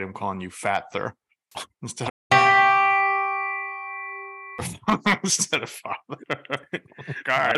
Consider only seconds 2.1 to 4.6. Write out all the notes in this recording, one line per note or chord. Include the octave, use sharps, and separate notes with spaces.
G4 C#6 B6 D7